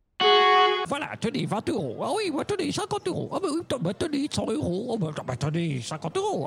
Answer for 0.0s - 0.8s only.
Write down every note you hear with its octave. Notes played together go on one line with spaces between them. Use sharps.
F#4 G#4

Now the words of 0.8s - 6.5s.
Voilà, tenez, 20 euros. Ah oui, bah, tenez, 50 euros. Ah bah oui, bah, tenez, 100 euros. Ah bah, bah, tenez, 50 euros.